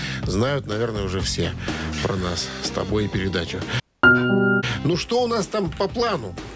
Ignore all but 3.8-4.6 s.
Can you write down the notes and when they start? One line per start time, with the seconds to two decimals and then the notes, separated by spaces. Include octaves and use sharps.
4.03 B2 F6
4.29 G3